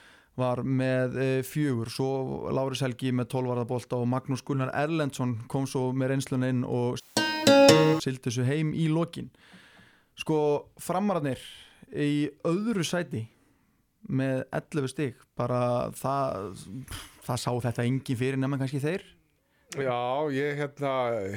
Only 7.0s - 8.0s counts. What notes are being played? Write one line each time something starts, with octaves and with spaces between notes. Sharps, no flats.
D#4
C#4
D#3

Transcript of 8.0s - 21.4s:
sildi þessu heim í lokin. Sko framararnir í öðru sæti með 11 stig bara það það sá þetta engin fyrir nema kannski þeir. Já, ég hérna